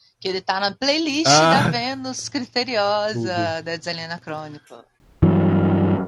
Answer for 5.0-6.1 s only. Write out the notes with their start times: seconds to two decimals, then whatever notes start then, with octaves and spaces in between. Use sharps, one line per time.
5.23 G2 E3 F#3